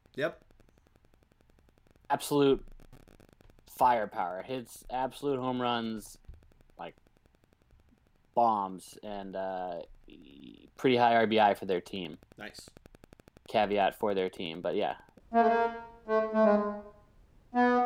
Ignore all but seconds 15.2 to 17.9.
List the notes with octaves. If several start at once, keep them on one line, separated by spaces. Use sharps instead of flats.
A#3
A3
A#3
A3
A3
G#3
B3